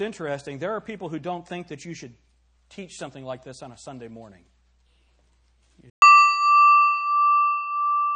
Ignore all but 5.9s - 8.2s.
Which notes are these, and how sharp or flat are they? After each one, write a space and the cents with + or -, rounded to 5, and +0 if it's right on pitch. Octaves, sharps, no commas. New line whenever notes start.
D6 -5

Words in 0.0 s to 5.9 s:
interesting. There are people who don't think that you should teach something like this on a Sunday morning. You